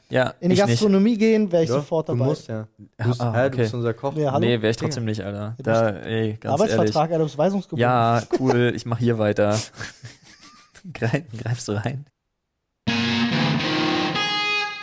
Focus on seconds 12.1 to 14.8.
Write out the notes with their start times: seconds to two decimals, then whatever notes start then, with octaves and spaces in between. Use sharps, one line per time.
12.88 A#3 G#5
13.32 D2 E3
13.59 D#3 F3
14.15 G#4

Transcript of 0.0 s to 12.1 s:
Ja, In die ich nicht. Gastronomie gehen, wäre ich Ja, sofort du dabei. musst ja. Du bist, Ah, hä, du okay. bist unser Koch. Ja, hallo? Nee, wäre ich trotzdem nicht, Alter. Da, ey, ganz Arbeitsvertrag, ehrlich. Adams Weisungsgebot. Ja, cool, ich mach hier weiter. Greif, greifst du rein?